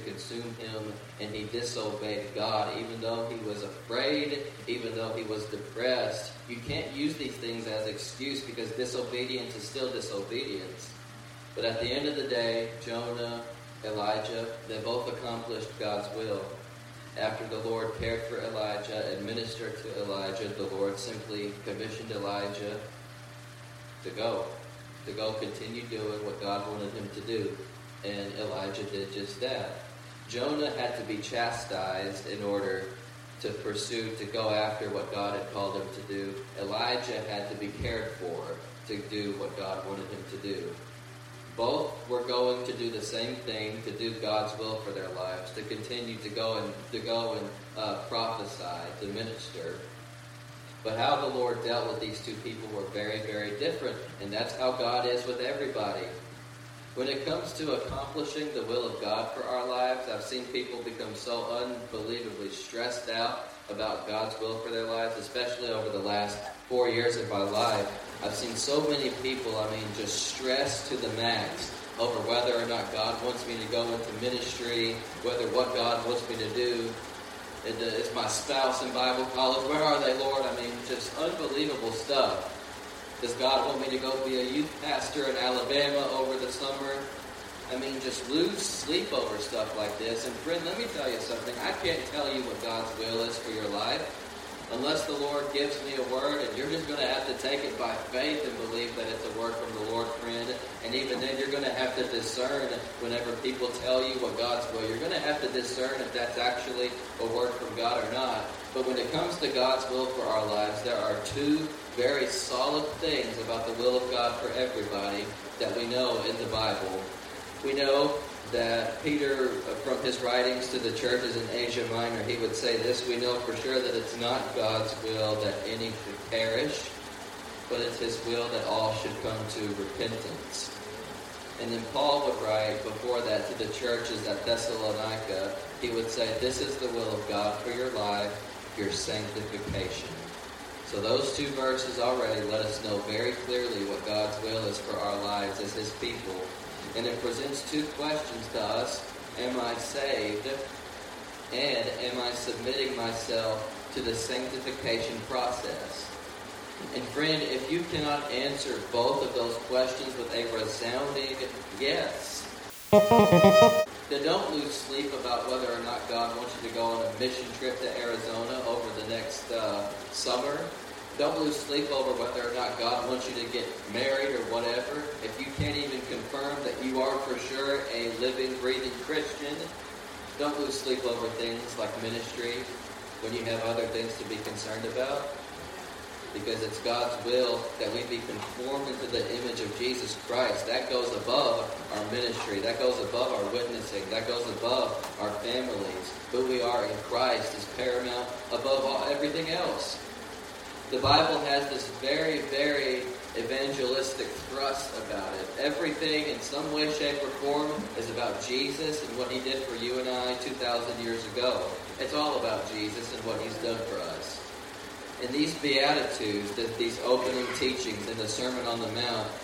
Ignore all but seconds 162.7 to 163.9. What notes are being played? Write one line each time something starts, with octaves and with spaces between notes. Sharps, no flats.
G#3 D#5
A#3
G#3
F3
G3
A#3